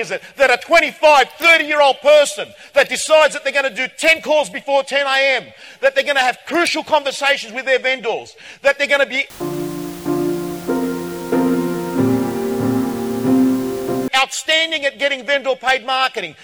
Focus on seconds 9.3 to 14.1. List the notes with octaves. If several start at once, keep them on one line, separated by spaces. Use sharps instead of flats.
D3 F3 D4 F4
D3 F3 D4 F4
F3 C4 F4 A#4
F3 C4 F4 A#4
A#2 G3 C4
A#2 G3 C4
C3 G3 C4 F4
C3 G3 C4 F4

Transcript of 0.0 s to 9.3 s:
is it that a 25, 30 year old person that decides that they're going to do 10 calls before 10 a.m., that they're going to have crucial conversations with their vendors, that they're going to be